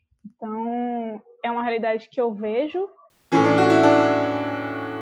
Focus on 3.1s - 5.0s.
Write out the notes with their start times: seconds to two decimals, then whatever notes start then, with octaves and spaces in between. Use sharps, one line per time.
3.32 A2 E3 C#4
3.44 D4
3.58 F#4
3.70 E4
3.83 D4